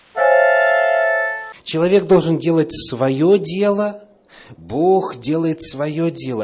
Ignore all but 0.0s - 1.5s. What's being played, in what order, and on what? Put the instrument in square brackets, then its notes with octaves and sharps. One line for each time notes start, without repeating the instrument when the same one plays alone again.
[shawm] A4 [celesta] C5 C#5 G#5 [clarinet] E5 [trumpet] F5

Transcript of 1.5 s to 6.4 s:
Человек должен делать свое дело, Бог делает свое дело.